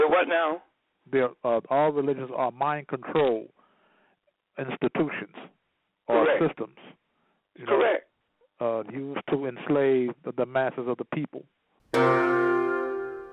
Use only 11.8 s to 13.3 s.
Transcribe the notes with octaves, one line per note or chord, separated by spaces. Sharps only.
C3 F4 A#4 C5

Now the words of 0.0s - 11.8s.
They're what now? They're uh, all religions are mind control institutions or Correct. systems. Correct. Know, uh, used to enslave the, the masses of the people